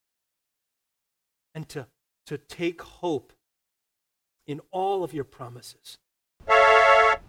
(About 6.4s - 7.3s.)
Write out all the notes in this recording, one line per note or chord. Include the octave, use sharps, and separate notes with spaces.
A4 C#5 E5 F5